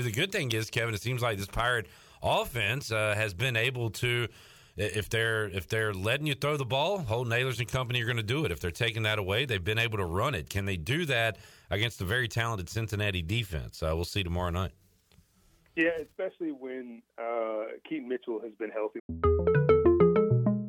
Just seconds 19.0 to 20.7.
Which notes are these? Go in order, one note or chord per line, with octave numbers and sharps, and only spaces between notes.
E2
E2 G#4
F3
A4
D3 B4
E2 A4
E2 F4
F3 G#4
G#3 A4
B2
G#3